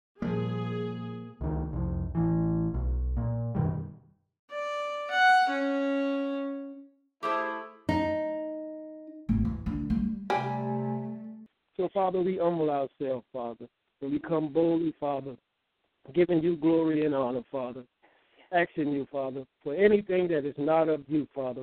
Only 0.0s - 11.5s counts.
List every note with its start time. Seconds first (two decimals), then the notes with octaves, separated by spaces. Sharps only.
0.22 A#2 F3 G3 A#3 G#4
1.41 C#2 D#3
1.73 C2 F2
2.15 A1 E3
2.74 B1
3.17 A#2
3.55 F#2 B2 D#3 G3
4.51 D5
5.11 F#5
5.49 C#4
7.23 A3 E4 G4 G#4 C5
7.89 D#4
9.29 G#1
9.45 E2
9.66 D3
9.90 G3
10.30 C3 G3 A3 G#5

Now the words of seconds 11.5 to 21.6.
So, Father, we humble ourselves, Father, and we come boldly, Father, giving you glory and honor, Father, asking you, Father, for anything that is not of you, Father.